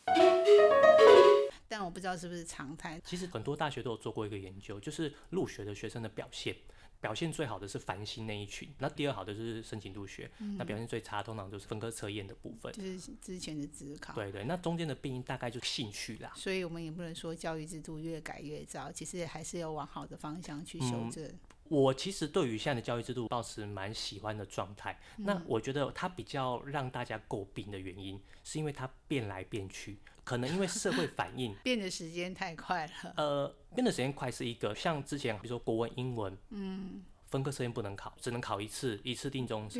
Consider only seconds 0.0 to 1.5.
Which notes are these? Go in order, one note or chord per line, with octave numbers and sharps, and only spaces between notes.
F#5
E4
F#4 E5
G#4
D#5
C#5
D#5
A4 C#5
G#4 B4
F#4 C#5
G#4